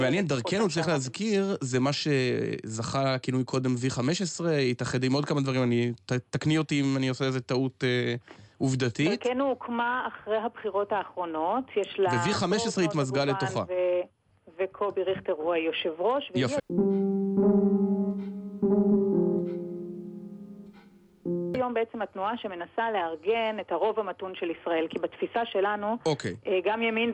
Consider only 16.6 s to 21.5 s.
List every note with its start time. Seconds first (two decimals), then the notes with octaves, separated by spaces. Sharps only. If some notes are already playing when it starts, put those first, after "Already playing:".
16.70 F3
16.78 G3
17.37 G3
17.42 G#3
18.62 G3
18.70 G#3
18.91 G3
19.13 F3
19.34 F3
21.25 F3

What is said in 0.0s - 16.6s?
מעניין, דרכנו, צריך להזכיר, זה מה שזכה לכינוי קודם V15, התאחד עם עוד כמה דברים, אני, ת, תקני אותי אם אני עושה איזה טעות אה, עובדתית. דרכנו הוקמה אחרי הבחירות האחרונות, יש לה... ו-V15 התמזגה לתוכה. ו... וקובי ריכטר הוא היושב ראש, והיא יפה.